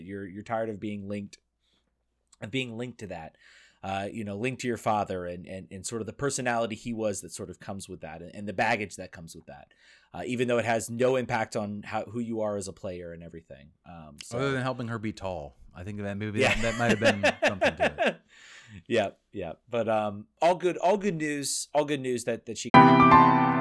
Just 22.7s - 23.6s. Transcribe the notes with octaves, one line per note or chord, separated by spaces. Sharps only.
C3 E3 B3 G5 B5
D6
A5 C6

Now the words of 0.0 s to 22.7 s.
You're you're tired of being linked, of being linked to that uh, you know, linked to your father and, and, and sort of the personality he was that sort of comes with that and, and the baggage that comes with that, uh, even though it has no impact on how who you are as a player and everything. Um, so, Other than helping her be tall, I think that maybe yeah. that, that might have been something to it. Yeah, yeah, but um, all good, all good news, all good news that that she